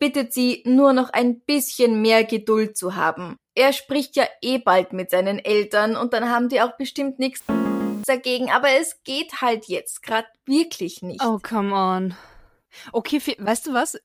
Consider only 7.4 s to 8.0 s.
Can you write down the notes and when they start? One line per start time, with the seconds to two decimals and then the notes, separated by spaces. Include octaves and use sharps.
7.49 F3 A3 A#3 C#4
7.65 G#3
7.80 G#3